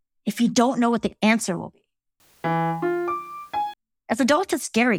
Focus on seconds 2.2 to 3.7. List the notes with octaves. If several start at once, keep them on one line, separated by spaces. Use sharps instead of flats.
E3
F4
D6
G#5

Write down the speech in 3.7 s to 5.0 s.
As adults, it's scary.